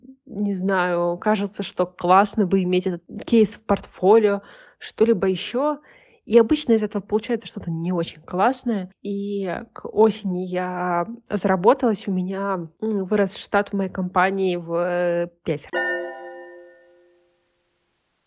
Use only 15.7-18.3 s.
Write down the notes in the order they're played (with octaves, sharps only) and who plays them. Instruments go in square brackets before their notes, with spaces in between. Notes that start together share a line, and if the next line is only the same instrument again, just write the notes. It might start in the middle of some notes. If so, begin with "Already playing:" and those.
[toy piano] F4 C5 E5 G5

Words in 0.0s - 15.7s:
не знаю, кажется, что классно бы иметь этот кейс в портфолио, что-либо еще. И обычно из этого получается что-то не очень классное. И к осени я заработалась, у меня вырос штат в моей компании в э, пять